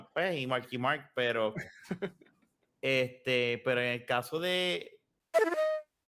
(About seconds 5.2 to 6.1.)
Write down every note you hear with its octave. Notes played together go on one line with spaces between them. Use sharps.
E5
A4
E4
F4
D#5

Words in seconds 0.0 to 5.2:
pues, y Marky Mark, pero. este, pero en el caso de,